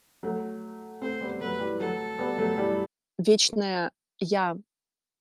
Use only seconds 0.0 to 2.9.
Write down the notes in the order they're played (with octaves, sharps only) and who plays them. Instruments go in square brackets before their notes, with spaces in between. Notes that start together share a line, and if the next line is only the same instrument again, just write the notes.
[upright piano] F#3 A3
[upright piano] A3 C4 [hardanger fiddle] C5
[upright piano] G3 B3
[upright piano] F#3 A3 [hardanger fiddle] B4
[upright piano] E3 G3
[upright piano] F#3 A3 [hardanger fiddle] A4
[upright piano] G3 B3
F#3 A3
E3 G3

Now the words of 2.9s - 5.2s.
вечное я,